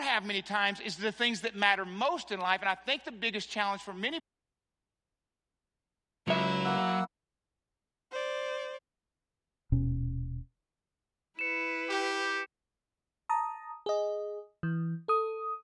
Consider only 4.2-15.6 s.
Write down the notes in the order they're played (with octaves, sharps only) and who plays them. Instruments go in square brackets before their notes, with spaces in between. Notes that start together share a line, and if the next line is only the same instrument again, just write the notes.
[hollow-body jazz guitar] C#2 E5 [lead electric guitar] F#3 [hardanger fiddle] E4
[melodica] A#3 F#5 E6
[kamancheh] C5 D5
[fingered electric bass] D#1 B2 C#4
[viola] E4 B4 [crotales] C#7 E7
[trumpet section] G4
[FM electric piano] A5 A#5 D#6
G#4 D#5
E3
A4 D#6